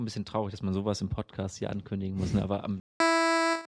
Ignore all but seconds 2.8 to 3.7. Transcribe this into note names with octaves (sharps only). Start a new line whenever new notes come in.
E4